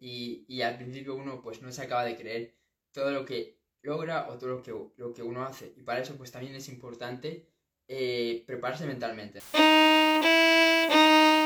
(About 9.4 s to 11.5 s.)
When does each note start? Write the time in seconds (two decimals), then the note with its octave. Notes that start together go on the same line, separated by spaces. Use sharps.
9.55 D#4
10.23 E4
10.90 D#4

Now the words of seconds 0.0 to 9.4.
y, al principio uno pues no se acaba de creer todo lo que logra o todo lo que, lo que uno hace. Y para eso pues también es importante eh, prepararse mentalmente,